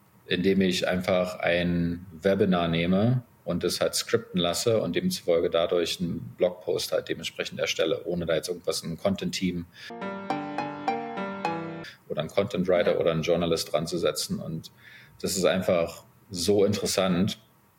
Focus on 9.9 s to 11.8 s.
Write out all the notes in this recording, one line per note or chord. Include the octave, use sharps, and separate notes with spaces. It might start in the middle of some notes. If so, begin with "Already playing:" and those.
Already playing: F3 A#3
G3
D3 G5
D3 G#5
A#3 G5
G3
E3 G#5